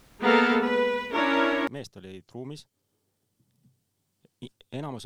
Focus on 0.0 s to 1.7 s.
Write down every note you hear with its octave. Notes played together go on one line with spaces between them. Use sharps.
G#3 A#3 B3 A4 A#4 F5
B4
C#4 D4 E4 A#4 C#5